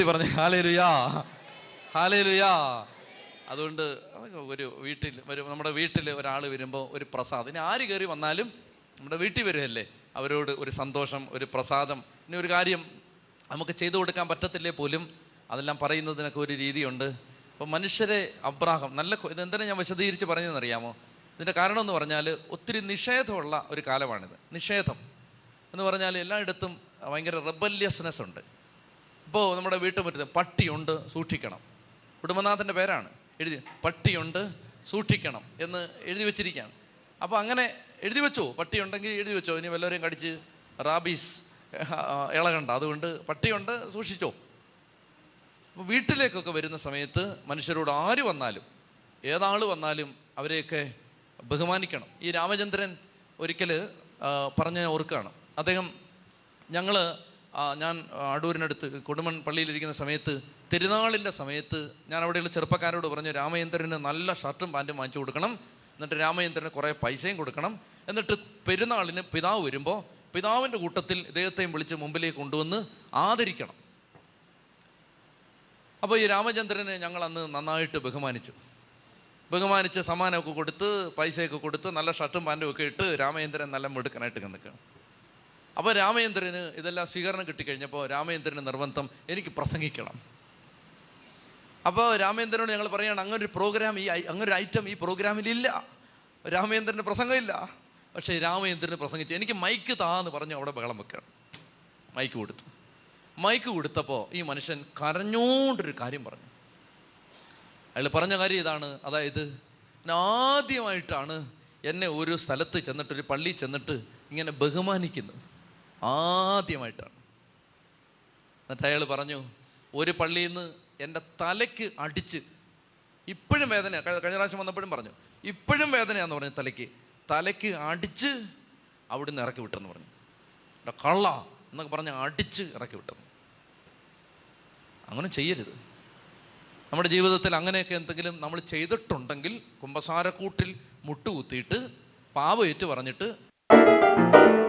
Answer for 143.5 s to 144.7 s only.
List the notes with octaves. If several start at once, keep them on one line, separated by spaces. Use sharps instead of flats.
A#3 D4 E4 F#4 A4 E5
G#4 E5
G4 F5
A#2 F3
D4 F#4 G4 A#4 B4 D#5
A3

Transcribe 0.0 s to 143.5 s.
പറഞ്ഞു ഹാലേലുയാ ഹാലേലുയാ. അതുകൊണ്ട് ഒരു വീട്ടിൽ ഒരു നമ്മുടെ വീട്ടിൽ ഒരാൾ വരുമ്പോൾ ഒരു പ്രസാദം. ഇനി ആര് കയറി വന്നാലും നമ്മുടെ വീട്ടിൽ വരുമല്ലേ അവരോട് ഒരു സന്തോഷം ഒരു പ്രസാദം. ഇനി ഒരു കാര്യം നമുക്ക് ചെയ്തു കൊടുക്കാൻ പറ്റത്തില്ലേ പോലും? അതെല്ലാം പറയുന്നതിനൊക്കെ ഒരു രീതിയുണ്ട്. അപ്പോൾ മനുഷ്യരെ അബ്രാഹം നല്ല ഇത് എന്തിനാ ഞാൻ വിശദീകരിച്ച് പറഞ്ഞതെന്നറിയാമോ? ഇതിന്റെ കാരണം എന്ന് പറഞ്ഞാൽ ഒത്തിരി നിഷേധമുള്ള ഒരു കാലമാണിത്. നിഷേധം എന്ന് പറഞ്ഞാൽ എല്ലായിടത്തും ഭയങ്കര റെബല്യസ്നെസ് ഉണ്ട്. ഇപ്പോൾ നമ്മുടെ വീട്ടുമുറ്റത്ത് പട്ടിയുണ്ട് സൂക്ഷിക്കണം. കുടുംബനാഥന്റെ പേരാണ്. എഴുതി പട്ടിയുണ്ട് സൂക്ഷിക്കണം എന്ന് എഴുതി വെച്ചിരിക്കുകയാണ്. അപ്പോൾ അങ്ങനെ എഴുതി വെച്ചോ? പട്ടിയുണ്ടെങ്കിൽ എഴുതി വെച്ചോ? ഇനി വല്ലവരെയും കടിച്ച് റാബീസ് ഇളകണ്ട. അതുകൊണ്ട് പട്ടിയുണ്ട് സൂക്ഷിച്ചോ? അപ്പോൾ വീട്ടിലേക്കൊക്കെ വരുന്ന സമയത്ത് മനുഷ്യരോട് ആര് വന്നാലും ഏതാൾ വന്നാലും അവരെയൊക്കെ ബഹുമാനിക്കണം. ഈ രാമചന്ദ്രൻ ഒരിക്കൽ പറഞ്ഞ ഓർക്കാണ്. അദ്ദേഹം ഞങ്ങൾ ഞാൻ അടൂരിനടുത്ത് കൊടുമൺ പള്ളിയിലിരിക്കുന്ന സമയത്ത് തിരുനാളിന്റെ സമയത്ത് ഞാൻ അവിടെയുള്ള ചെറുപ്പക്കാരോട് പറഞ്ഞു രാമചന്ദ്രന് നല്ല ഷർട്ടും പാന്റും വാങ്ങിച്ചു കൊടുക്കണം. എന്നിട്ട് രാമചന്ദ്രന് കുറേ പൈസയും കൊടുക്കണം. എന്നിട്ട് പെരുന്നാളിന് പിതാവ് വരുമ്പോൾ പിതാവിന്റെ കൂട്ടത്തിൽ ഇദ്ദേഹത്തെയും വിളിച്ച് മുമ്പിലേക്ക് കൊണ്ടുവന്ന് ആദരിക്കണം. അപ്പോൾ ഈ രാമചന്ദ്രനെ ഞങ്ങൾ അന്ന് നന്നായിട്ട് ബഹുമാനിച്ചു. ബഹുമാനിച്ച് സമ്മാനമൊക്കെ കൊടുത്ത് പൈസയൊക്കെ കൊടുത്ത് നല്ല ഷർട്ടും പാന്റും ഒക്കെ ഇട്ട് രാമചന്ദ്രൻ നല്ല മിടുക്കനായിട്ട് നിൽക്കുകയാണ്. അപ്പോൾ രാമചന്ദ്രന് ഇതെല്ലാം സ്വീകരണം കിട്ടിക്കഴിഞ്ഞപ്പോൾ രാമചന്ദ്രന് നിർബന്ധം എനിക്ക് പ്രസംഗിക്കണം. അപ്പോൾ രാമേന്ദ്രനോട് ഞങ്ങൾ പറയുകയാണ് അങ്ങനൊരു പ്രോഗ്രാം ഈ അങ്ങനൊരു ഐറ്റം ഈ പ്രോഗ്രാമിലില്ല രാമചന്ദ്രന് പ്രസംഗമില്ല പക്ഷേ രാമചന്ദ്രന് പ്രസംഗിച്ച് എനിക്ക് മൈക്ക് താന്ന് പറഞ്ഞ് അവിടെ ബഹളം വെക്കണം. മൈക്ക് കൊടുത്തു. മൈക്ക് കൊടുത്തപ്പോൾ ഈ മനുഷ്യൻ കരഞ്ഞോണ്ടൊരു കാര്യം പറഞ്ഞു. അയാൾ പറഞ്ഞ കാര്യം ഇതാണ്. അതായത് ഞാൻ ആദ്യമായിട്ടാണ് എന്നെ ഒരു സ്ഥലത്ത് ചെന്നിട്ട് ഒരു പള്ളിയിൽ ചെന്നിട്ട് ഇങ്ങനെ ബഹുമാനിക്കുന്നത് ആദ്യമായിട്ടാണ്. എന്നിട്ട് അയാൾ പറഞ്ഞു ഒരു പള്ളിയിൽ നിന്ന് എന്റെ തലയ്ക്ക് അടിച്ച് ഇപ്പോഴും വേദന കഴിഞ്ഞ പ്രാവശ്യം വന്നപ്പോഴും പറഞ്ഞു ഇപ്പോഴും വേദനയാന്ന് പറഞ്ഞു തലയ്ക്ക്. തലയ്ക്ക് അടിച്ച് അവിടുന്ന് ഇറക്കി വിട്ടെന്ന് പറഞ്ഞു. കള്ള എന്നൊക്കെ പറഞ്ഞ് അടിച്ച് ഇറക്കി വിട്ടു അങ്ങനെ ചെയ്യരുത്. നമ്മുടെ ജീവിതത്തിൽ അങ്ങനെയൊക്കെ എന്തെങ്കിലും നമ്മൾ ചെയ്തിട്ടുണ്ടെങ്കിൽ കുമ്പസാരക്കൂട്ടിൽ മുട്ടുകുത്തിയിട്ട് പാവയേറ്റ് പറഞ്ഞിട്ട്